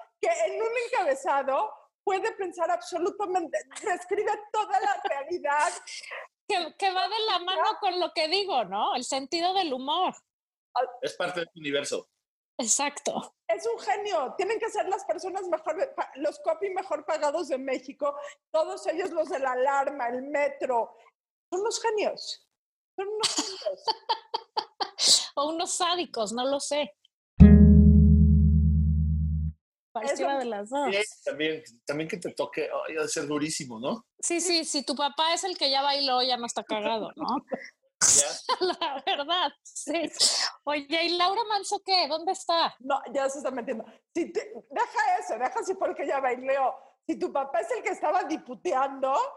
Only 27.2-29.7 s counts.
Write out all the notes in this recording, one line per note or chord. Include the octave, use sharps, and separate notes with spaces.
D#2 E3 G3 G#3